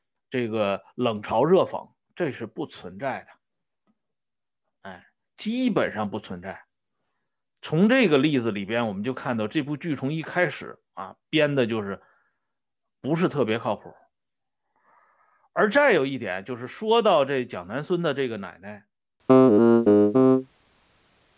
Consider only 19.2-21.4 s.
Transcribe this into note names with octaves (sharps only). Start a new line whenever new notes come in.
C3
G#2
A#2
G#2
C3